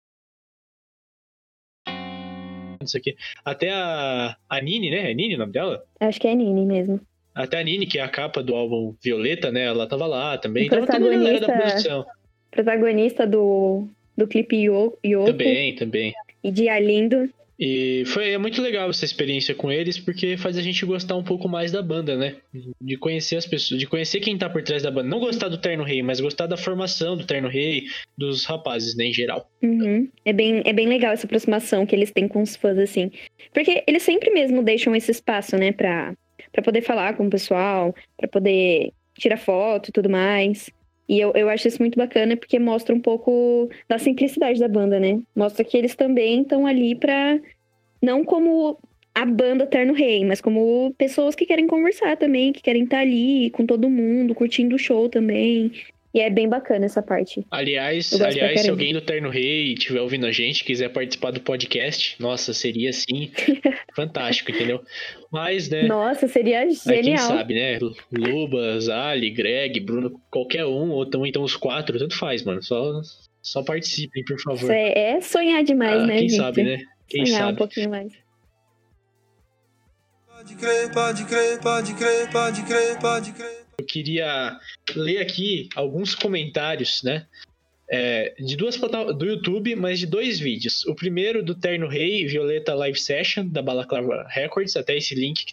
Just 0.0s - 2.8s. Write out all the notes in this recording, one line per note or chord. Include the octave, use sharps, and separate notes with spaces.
F#2 C4 F#4